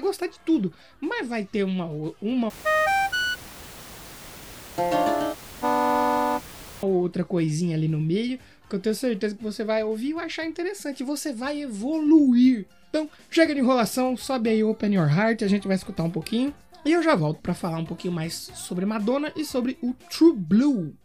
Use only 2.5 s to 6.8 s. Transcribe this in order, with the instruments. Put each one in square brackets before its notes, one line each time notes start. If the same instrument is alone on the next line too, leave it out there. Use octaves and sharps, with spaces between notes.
[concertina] D#5
G5
F#6
[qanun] F3
D4 D#4 F4 C#5
E4 G#4 D5
D#4
[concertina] B3 D4